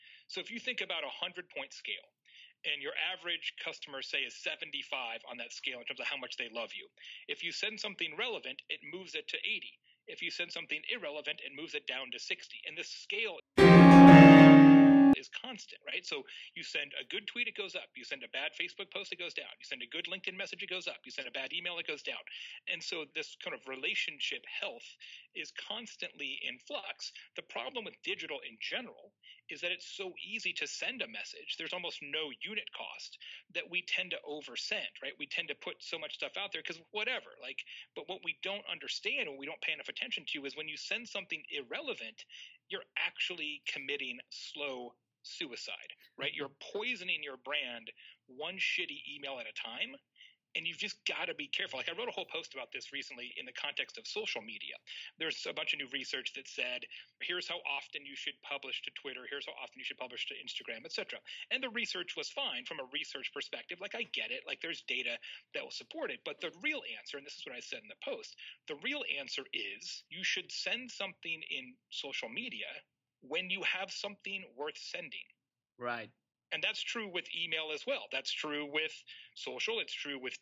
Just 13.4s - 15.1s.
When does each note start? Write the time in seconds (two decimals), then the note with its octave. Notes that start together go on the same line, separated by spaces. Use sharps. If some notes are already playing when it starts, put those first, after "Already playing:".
13.58 D#3 F3 G4
13.74 C#4
13.91 C#4
14.07 D#3 D4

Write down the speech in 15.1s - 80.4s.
is constant, right? So you send a good tweet, it goes up. You send a bad Facebook post, it goes down. You send a good LinkedIn message, it goes up. You send a bad email, it goes down. And so this kind of relationship health is constantly in flux. The problem with digital in general is that it's so easy to send a message. There's almost no unit cost that we tend to oversend, right? We tend to put so much stuff out there because whatever, like, but what we don't understand, what we don't pay enough attention to is when you send something irrelevant, relevant, you're actually committing slow suicide, right? You're poisoning your brand one shitty email at a time. And you've just got to be careful. Like I wrote a whole post about this recently in the context of social media. There's a bunch of new research that said, here's how often you should publish to Twitter, here's how often you should publish to Instagram, etc. And the research was fine from a research perspective. Like I get it, like there's data that will support it. But the real answer, and this is what I said in the post, the real answer is you should send something in social media when you have something worth sending. Right. And that's true with email as well. That's true with social. It's true with